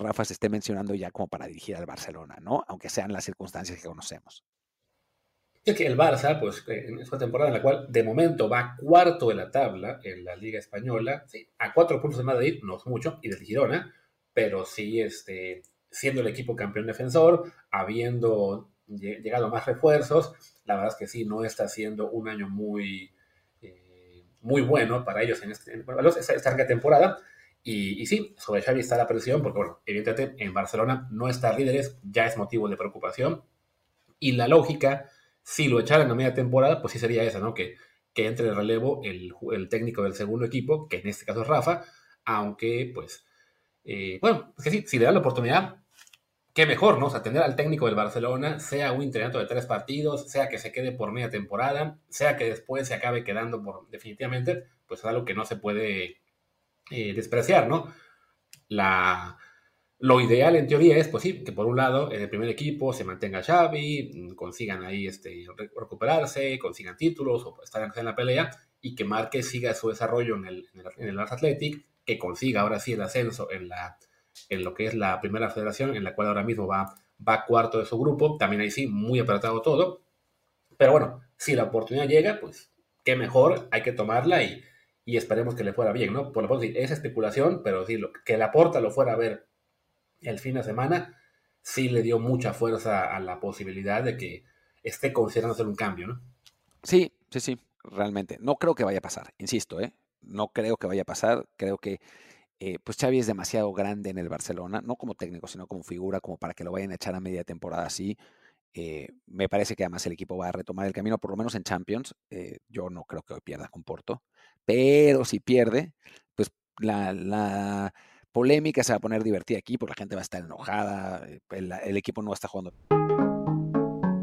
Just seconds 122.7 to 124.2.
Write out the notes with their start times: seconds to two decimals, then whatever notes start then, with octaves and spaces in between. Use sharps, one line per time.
122.91 D#3 G#4
123.09 G#4
123.18 G#3 C#4
123.47 D#3
123.74 A3 C#4
124.03 F#3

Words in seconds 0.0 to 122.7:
Rafa se esté mencionando ya como para dirigir al Barcelona, ¿no? Aunque sean las circunstancias que conocemos. Es que el Barça, pues en esta temporada en la cual de momento va cuarto de la tabla en la Liga Española, a cuatro puntos de Madrid, no es mucho, y de Girona, pero sí este, siendo el equipo campeón defensor, habiendo llegado más refuerzos, la verdad es que sí, no está siendo un año muy, eh, muy bueno para ellos en, este, esta, larga temporada. Y, sí, sobre Xavi está la presión, porque bueno, evidentemente en Barcelona no estar líderes ya es motivo de preocupación. Y la lógica, si lo echaran a media temporada, pues sí sería esa, ¿no? Que, que entre de relevo el, el técnico del segundo equipo, que en este caso es Rafa, aunque pues eh, bueno, es que sí, si le dan la oportunidad, qué mejor, ¿no? O sea, tener al técnico del Barcelona, sea un internato de tres partidos, sea que se quede por media temporada, sea que después se acabe quedando por definitivamente, pues es algo que no se puede eh, despreciar, ¿no? La, lo ideal en teoría es, pues sí, que por un lado en el primer equipo se mantenga Xavi, consigan ahí este, recuperarse, consigan títulos o estar en la pelea y que Marque siga su desarrollo en el, en el, en el Athletic que consiga ahora sí el ascenso en, la, en lo que es la primera federación, en la cual ahora mismo va, va cuarto de su grupo. También ahí sí, muy apretado todo. Pero bueno, si la oportunidad llega, pues qué mejor, hay que tomarla y, y esperemos que le fuera bien, ¿no? Por lo menos es especulación, pero sí, lo, que la porta lo fuera a ver el fin de semana, sí le dio mucha fuerza a la posibilidad de que esté considerando hacer un cambio, ¿no? Sí, sí, sí, realmente. No creo que vaya a pasar, insisto, ¿eh? no creo que vaya a pasar. Creo que eh, pues Xavi es demasiado grande en el Barcelona, no como técnico, sino como figura, como para que lo vayan a echar a media temporada así. Eh, me parece que además el equipo va a retomar el camino, por lo menos en Champions. Eh, yo no creo que hoy pierda con Porto, pero si pierde, pues la, polémica se va a poner divertida aquí porque la gente va a estar enojada, el, equipo no está jugando